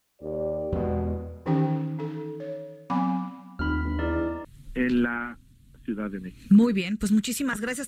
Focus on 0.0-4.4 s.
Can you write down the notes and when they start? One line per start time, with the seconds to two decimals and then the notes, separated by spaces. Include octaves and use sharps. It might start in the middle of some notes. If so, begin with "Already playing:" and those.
0.21 D#2 G4 D5
0.72 E2 B2 G#3
1.46 D#3 E3 C#4 D#4 G4 G5
1.99 D#4 A4
2.40 C#5
2.90 F#3 B3 C4 G#5 B5 D6
3.59 F1 D#2 B5 F6
3.84 G1
3.99 E2 D#4 D5